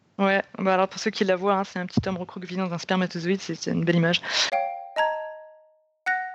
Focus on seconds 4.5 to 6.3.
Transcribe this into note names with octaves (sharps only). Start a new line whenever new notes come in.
C#5 F5 G5 D7
D#5 A5 A#5 G#6
F#5 F#6 A#6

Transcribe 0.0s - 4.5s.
bah alors pour ceux qui la voient, hein, c'est un petit homme recroquevillé dans un spermatozoïde, c'est une belle image.